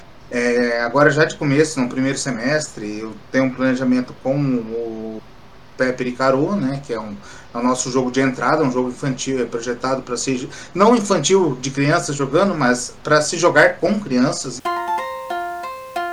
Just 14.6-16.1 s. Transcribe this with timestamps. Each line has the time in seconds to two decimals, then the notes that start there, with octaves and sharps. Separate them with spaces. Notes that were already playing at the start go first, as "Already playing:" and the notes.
14.65 F4 C6
14.76 A#5
14.88 A5
14.98 C5 A#5
15.30 F4
15.63 C5
15.96 F4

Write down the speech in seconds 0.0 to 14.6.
É, agora já de começo, no primeiro semestre, eu tenho um planejamento com o Pepe Caru, né, que é, um, é o nosso jogo de entrada, um jogo infantil, é projetado para ser não infantil de crianças jogando, mas para se jogar com crianças.